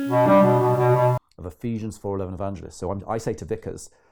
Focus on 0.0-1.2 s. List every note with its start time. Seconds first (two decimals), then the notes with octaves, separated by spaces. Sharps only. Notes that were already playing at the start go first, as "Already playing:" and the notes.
Already playing: C#4
0.09 B2
0.26 G3 D4
0.43 B2
0.60 B2
0.77 B2
0.93 B2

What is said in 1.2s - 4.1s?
of Ephesians 4.11 evangelists. So I'm, i say to vicars,